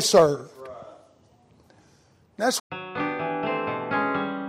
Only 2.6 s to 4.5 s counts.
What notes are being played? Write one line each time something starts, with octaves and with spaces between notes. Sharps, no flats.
F#3
B3 D4 G4
E3
A3 C4
B2
G#3 C#4
G3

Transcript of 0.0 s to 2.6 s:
serve. That's